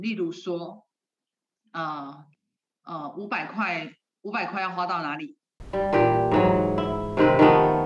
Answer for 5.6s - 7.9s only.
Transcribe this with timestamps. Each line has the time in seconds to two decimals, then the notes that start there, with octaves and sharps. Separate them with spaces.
5.73 G3
5.93 A#2 E3 G4
6.31 G#2 E3 F#3
6.78 E4
7.17 C3 D#3 C4 B4
7.39 D#3 F3 A3 B3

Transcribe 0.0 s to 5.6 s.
例如说，啊呃五百块，五百块要花到哪里？